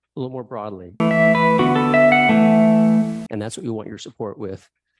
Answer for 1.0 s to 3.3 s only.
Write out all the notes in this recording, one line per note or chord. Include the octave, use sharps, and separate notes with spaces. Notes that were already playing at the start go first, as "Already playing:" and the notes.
Already playing: E3 A3
E5
B4
D3 B3 F#4
A4
E5
F#5
E3 A3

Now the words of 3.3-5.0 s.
And that's what we want your support with